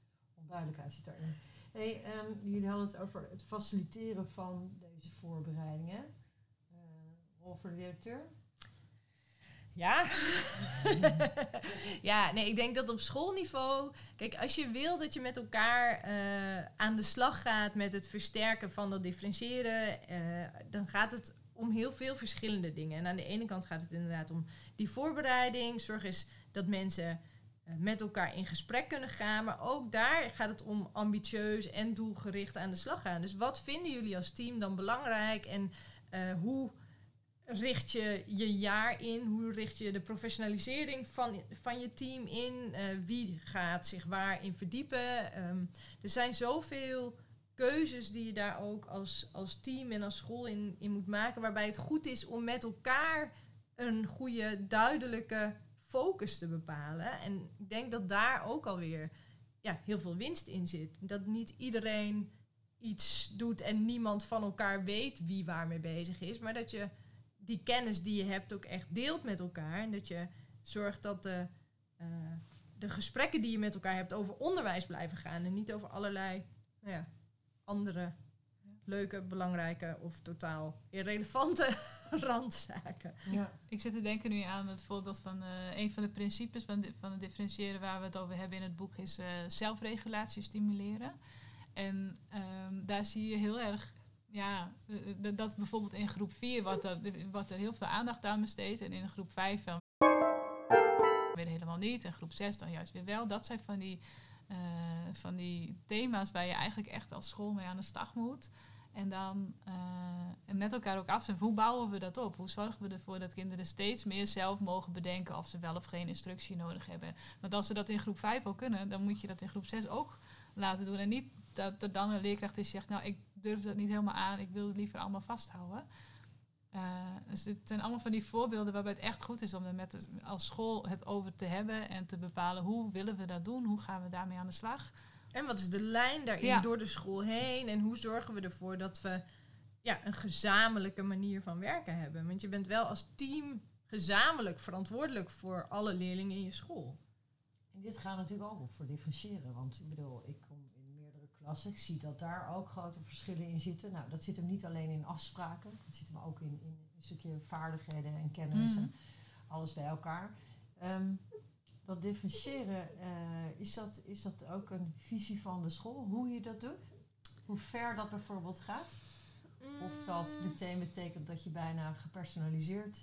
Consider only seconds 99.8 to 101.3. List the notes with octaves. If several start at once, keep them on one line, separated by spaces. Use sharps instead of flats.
D#4 C5 D5 G#5 C#6
E5
G4 A4 A#4 F5 G5 A5
A4 B5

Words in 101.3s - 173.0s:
weer helemaal niet. En groep 6 dan juist weer wel. Dat zijn van die, eh, van die thema's waar je eigenlijk echt als school mee aan de slag moet. En dan met elkaar ook afstemmen. Hoe bouwen we dat op? Hoe zorgen we ervoor dat kinderen steeds meer zelf mogen bedenken of ze wel of geen instructie nodig hebben? Want als ze dat in groep 5 al kunnen, dan moet je dat in groep 6 ook laten doen. En niet dat er dan een leerkracht is die zegt, nou ik durf dat niet helemaal aan, ik wil het liever allemaal vasthouden. Eh, dus het zijn allemaal van die voorbeelden waarbij het echt goed is om er met als school het over te hebben en te bepalen hoe willen we dat doen, hoe gaan we daarmee aan de slag. En wat is de lijn daarin Ja. door de school heen? En hoe zorgen we ervoor dat we ja, een gezamenlijke manier van werken hebben? Want je bent wel als team gezamenlijk verantwoordelijk voor alle leerlingen in je school. En dit gaat natuurlijk ook op voor differentiëren. Want ik bedoel, ik kom klassen. Ik zie dat daar ook grote verschillen in zitten. Nou, dat zit hem niet alleen in afspraken. Dat zit hem ook in, in een stukje vaardigheden en kennis. Mhm. en Alles bij elkaar. Ehm, dat differentiëren, eh, is, dat, is dat ook een visie van de school? Hoe je dat doet? Hoe ver dat bijvoorbeeld gaat? Of dat Mm. meteen betekent dat je bijna gepersonaliseerd